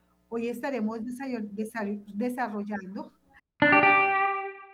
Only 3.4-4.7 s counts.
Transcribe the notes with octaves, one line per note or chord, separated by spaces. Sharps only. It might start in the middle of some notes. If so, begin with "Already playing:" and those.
D4
G4
G4